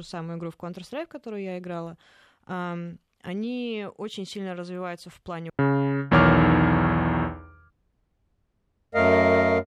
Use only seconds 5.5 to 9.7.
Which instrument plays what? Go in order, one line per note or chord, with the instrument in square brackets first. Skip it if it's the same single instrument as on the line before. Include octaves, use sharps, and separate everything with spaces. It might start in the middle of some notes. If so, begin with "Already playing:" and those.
[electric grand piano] C#3
B1 E2 D#3 C#5 D6 F6
[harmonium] F#2 A3 A#4 D#5 F5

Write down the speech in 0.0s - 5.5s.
самую игру в Counter-Strike, которую я играла, э, они очень сильно развиваются в плане